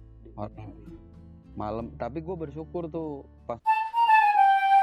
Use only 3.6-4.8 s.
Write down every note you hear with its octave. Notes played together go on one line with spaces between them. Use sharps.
A5
A#5
A5
G#5
G5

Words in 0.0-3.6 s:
di dini hari. malam. Tapi gue bersyukur tuh pas